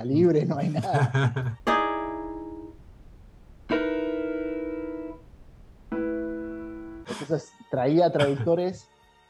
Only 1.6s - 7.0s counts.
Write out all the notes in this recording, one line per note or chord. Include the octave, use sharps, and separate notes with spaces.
D#4 E4 G#4 D5
D#4 E4 A#4 B4
A2 E4 B4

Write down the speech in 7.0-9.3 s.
Entonces traía traductores